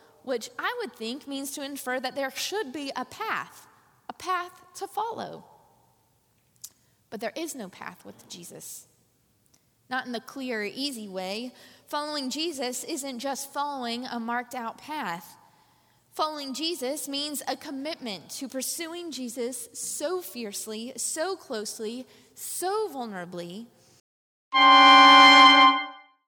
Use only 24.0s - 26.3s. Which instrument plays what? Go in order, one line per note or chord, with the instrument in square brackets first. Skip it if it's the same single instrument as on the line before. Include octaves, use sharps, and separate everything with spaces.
[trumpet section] C#4 D4 G5 C6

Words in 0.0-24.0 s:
which I would think means to infer that there should be a path, path to follow. But there is no path with Jesus. Not in the clear, easy way. Following Jesus isn't just following a marked out path. Following Jesus means a commitment to pursuing Jesus so fiercely, so closely, so vulnerably